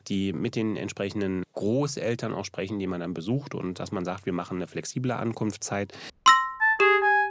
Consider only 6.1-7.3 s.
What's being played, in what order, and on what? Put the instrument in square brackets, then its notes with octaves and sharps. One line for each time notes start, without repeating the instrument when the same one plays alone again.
[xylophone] C6 E6 A#6
[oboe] A5
[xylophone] G4 [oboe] G#4
[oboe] G#5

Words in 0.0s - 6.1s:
die mit den entsprechenden Großeltern auch sprechen, die man dann besucht und dass man sagt, wir machen eine flexible Ankunftszeit,